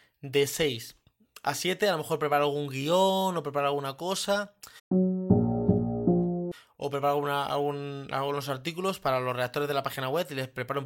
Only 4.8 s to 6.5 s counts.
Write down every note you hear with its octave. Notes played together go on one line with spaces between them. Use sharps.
F#3
A#1
A#1
F3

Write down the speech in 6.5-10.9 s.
o preparo algunos artículos para los redactores de la página web y les preparo un